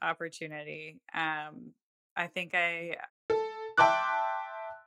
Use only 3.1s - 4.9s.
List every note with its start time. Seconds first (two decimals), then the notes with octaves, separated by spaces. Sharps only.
3.30 A4
3.77 E5 G5 A5 C6 D6 F#6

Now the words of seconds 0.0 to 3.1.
opportunity. Um, I think I